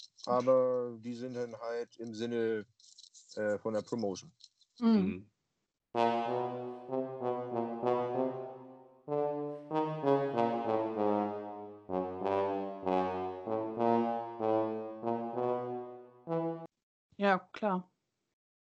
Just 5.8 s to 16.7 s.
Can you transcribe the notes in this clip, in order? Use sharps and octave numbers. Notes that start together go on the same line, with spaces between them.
A#2
B2
C3
B2
A#2
B2
C3
D3
D#3
C#3
A#2
A2
G#2
F#2
G2
F#2
A2
A#2
A2
A#2
B2
E3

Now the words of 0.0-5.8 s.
aber die sind dann halt im Sinne äh, von der Promotion. Mhm. mhm.